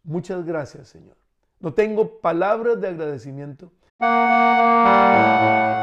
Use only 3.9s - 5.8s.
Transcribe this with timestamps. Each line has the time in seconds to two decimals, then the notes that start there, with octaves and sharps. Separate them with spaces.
4.02 A#3 F#5
4.29 A#3
4.57 A#3
4.84 G3 F#5
5.12 A2
5.40 A2